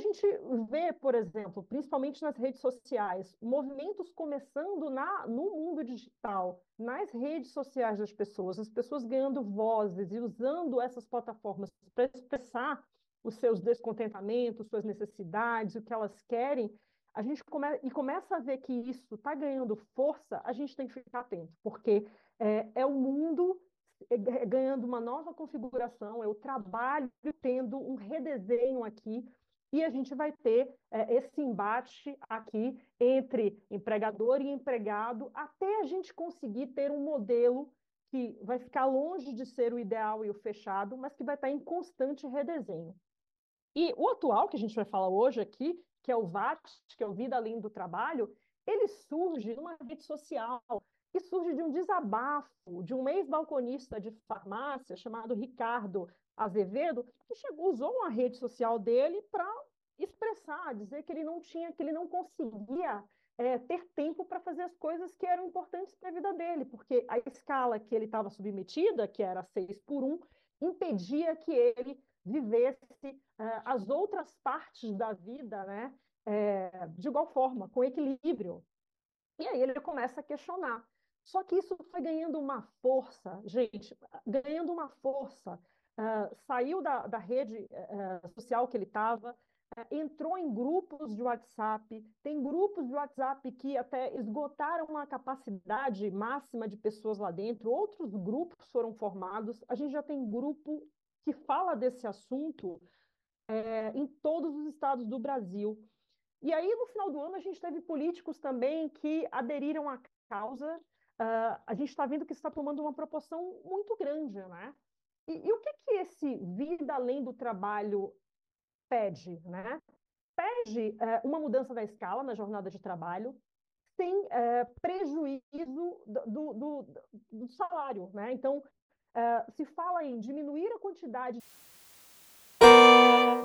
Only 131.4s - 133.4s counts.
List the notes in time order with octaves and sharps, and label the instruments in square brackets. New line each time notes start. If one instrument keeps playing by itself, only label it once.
[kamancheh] B3 [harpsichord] A#4 C5 [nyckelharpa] D5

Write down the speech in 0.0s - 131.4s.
gente vê, por exemplo, principalmente nas redes sociais, movimentos começando na, no mundo digital, nas redes sociais das pessoas, as pessoas ganhando vozes e usando essas plataformas para expressar os seus descontentamentos, suas necessidades, o que elas querem, a gente come e começa a ver que isso está ganhando força, a gente tem que ficar atento, porque é, é o mundo ganhando uma nova configuração, é o trabalho tendo um redesenho aqui, e a gente vai ter é, esse embate aqui entre empregador e empregado, até a gente conseguir ter um modelo que vai ficar longe de ser o ideal e o fechado, mas que vai estar em constante redesenho. E o atual que a gente vai falar hoje aqui, que é o VAT, que é o Vida Além do Trabalho, ele surge numa rede social que surge de um desabafo de um ex-balconista de farmácia chamado Ricardo Azevedo, que chegou, usou uma rede social dele para expressar, dizer que ele não tinha, que ele não conseguia é, ter tempo para fazer as coisas que eram importantes para a vida dele, porque a escala que ele estava submetida, que era seis por um, impedia que ele vivesse é, as outras partes da vida, né, é, de igual forma, com equilíbrio. E aí ele começa a questionar só que isso foi ganhando uma força, gente, ganhando uma força. Uh, saiu da, da rede uh, social que ele estava, uh, entrou em grupos de WhatsApp, tem grupos de WhatsApp que até esgotaram a capacidade máxima de pessoas lá dentro, outros grupos foram formados, a gente já tem grupo que fala desse assunto em todos os estados do Brasil. E aí, no final do ano, a gente teve políticos também que aderiram à causa. Uh, a gente está vendo que está tomando uma proporção muito grande, né? E, e, o que que esse vida além do trabalho pede, né? Pede uh, uma mudança da escala na jornada de trabalho, sem uh, prejuízo do, do, do, salário, né? Então, uh, se fala em diminuir a quantidade